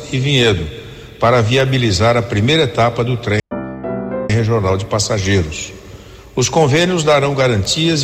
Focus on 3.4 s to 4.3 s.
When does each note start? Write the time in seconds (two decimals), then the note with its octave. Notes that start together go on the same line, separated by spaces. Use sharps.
3.51 C2 D5
3.84 B2 G3 E5
4.11 C5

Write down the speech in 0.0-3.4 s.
e Vinhedo, para viabilizar a primeira etapa do trem